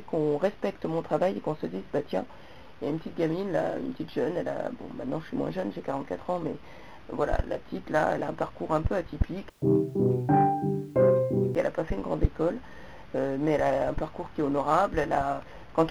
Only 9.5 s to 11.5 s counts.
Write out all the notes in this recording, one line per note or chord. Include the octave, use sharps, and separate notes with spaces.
C3 D#3 G3
B2 G3
D3 G3 G5
D3 G3
B2 G3 C5
B2 G3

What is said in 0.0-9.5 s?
qu'on respecte mon travail et qu'on se dise, bah tiens, il y a une petite gamine une petite jeune, elle a, bon maintenant je suis moins jeune, j'ai 44 ans, mais voilà, la petite là, elle a un parcours un peu atypique,